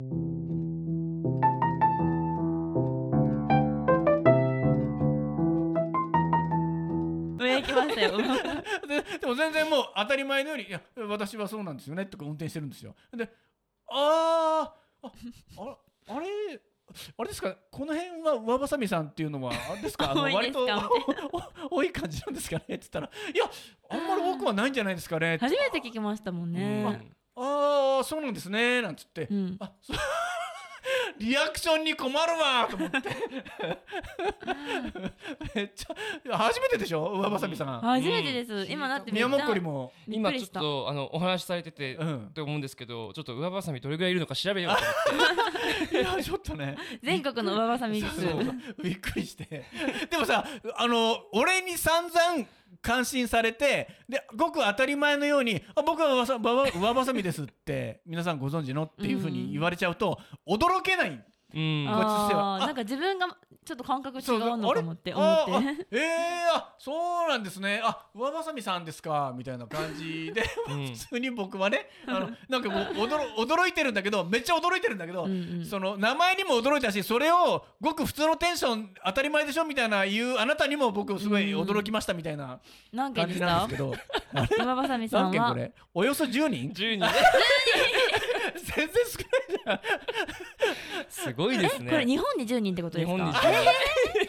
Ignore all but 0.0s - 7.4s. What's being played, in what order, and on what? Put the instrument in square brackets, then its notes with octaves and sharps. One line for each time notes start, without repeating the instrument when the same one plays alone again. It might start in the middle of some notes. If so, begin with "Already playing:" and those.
Already playing: [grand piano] C3
E2
E2
E3
C3
A5
E2 A#5
A5
E2
E3
C3
D2
D2 G5
E3 C5
D5
C3 E5
D2
D2
E3
E3 E5
C6
E2 A#5
A#5
E3 A5
E2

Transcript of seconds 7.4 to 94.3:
上行きましたよ。ででも全然もう当たり前のように「いや私はそうなんですよね」とか運転してるんですよ。で「あーあああれあれですか？この辺は上ばさみさんっていうのはあれですか？あの割と多い感じなんですかね？って言ったら「いやあんまり多くはないんじゃないですかね」初めて聞きましたもんね。ああそうなんですねなんつって、うん。あそうリアクションに困るわと思って。めっちゃ初めてでしょ？上ばさみさん、初めてです。今だって宮もっこりも。今ちょっ。とあのお話しされてて、うん。って思うんですけどちょっと上ばさみどれぐらいいるのか調べようと思って。いやちょっとね。全国の上ばさみびっくりして。でもさあの俺に散々感心されてでごく当たり前のように「あ僕は上ばさ上ばさみです」って皆さんご存知のっていうふうに言われちゃうと驚けない。うん。あーなんか自分がちょっと感覚違そううのかもって思あれって。あ えー、あそうなんですね。あ上ばさみさんですかみたいな感じで、うん。普通に僕はねあのなんかもう驚驚いてるんだけどめっちゃ驚いてるんだけど、うんうん。その名前にも驚いたしそれをごく普通のテンション当たり前でしょみたいな言うあなたにも僕すごい驚きましたみたいな感じなんですけど、あ れ上ばさみさんは？何件これ？およそ10人？10人。ね全然少ないじゃん。すごいですね。これ日本に10人ってことです日本にか